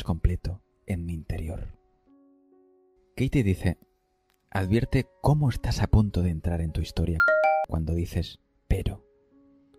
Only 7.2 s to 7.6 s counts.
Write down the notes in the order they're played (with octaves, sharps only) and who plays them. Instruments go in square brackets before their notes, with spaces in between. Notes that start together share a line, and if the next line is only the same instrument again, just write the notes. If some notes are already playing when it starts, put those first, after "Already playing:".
Already playing: [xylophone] F6
D#5
G5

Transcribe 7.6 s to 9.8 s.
cuando dices pero.